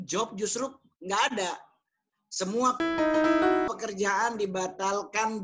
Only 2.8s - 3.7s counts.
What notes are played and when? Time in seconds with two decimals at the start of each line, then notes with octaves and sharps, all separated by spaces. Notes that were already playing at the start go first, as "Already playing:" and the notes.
Already playing: E4
2.98 D#4
3.14 D#4
3.24 E4
3.42 F#4